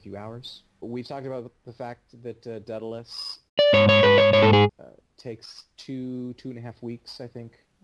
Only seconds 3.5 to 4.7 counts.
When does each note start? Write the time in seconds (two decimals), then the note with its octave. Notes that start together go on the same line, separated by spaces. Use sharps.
3.59 D5
3.73 G#2 C#5
3.89 C#5
4.03 G#2 B4
4.18 C#5
4.33 G#2 C#5
4.42 A4
4.53 G#4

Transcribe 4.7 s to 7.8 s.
uh, takes two two and a half weeks, I think,